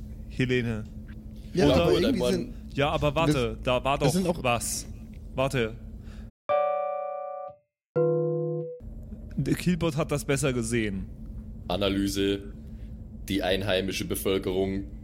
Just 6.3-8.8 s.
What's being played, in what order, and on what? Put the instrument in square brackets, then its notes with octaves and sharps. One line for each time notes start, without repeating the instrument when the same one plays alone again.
[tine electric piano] C#5 F#5 D6 [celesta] D5
[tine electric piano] D#3 F4 [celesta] B4